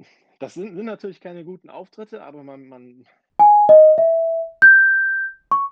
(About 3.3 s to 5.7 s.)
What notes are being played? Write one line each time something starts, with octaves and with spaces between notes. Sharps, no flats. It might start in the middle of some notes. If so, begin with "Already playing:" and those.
G#5
D#5
E5
G6
C#6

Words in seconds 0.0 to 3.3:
das sind, sind natürlich keine guten Auftritte, aber man, man,